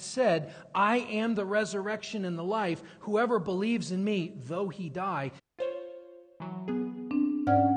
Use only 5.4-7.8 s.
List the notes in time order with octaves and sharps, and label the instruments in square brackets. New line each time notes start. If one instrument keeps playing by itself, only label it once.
[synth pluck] F4 C5 C#5
E3 F#3
B3 G#4
[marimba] C4 D4
[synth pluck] G#2 C#4 [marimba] D5 F#5 F6